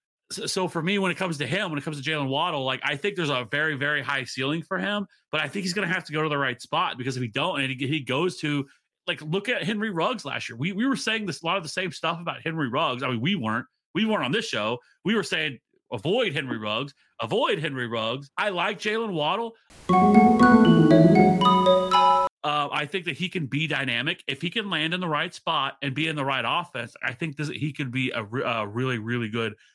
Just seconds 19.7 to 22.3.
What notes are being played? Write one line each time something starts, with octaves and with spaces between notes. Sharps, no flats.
F#3 F#5 C#6
G#3
A3 F#5
B3
B3 C#6 F#6
A3
E3 A4
D#3
E3 C#5 E5
F#3
G#3
F#3 F#5
B5 D#6
C#5
G#5 B5 E6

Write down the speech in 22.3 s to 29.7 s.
Uh, I think that he can be dynamic if he can land in the right spot and be in the right offense. I think this, he could be a, a really, really good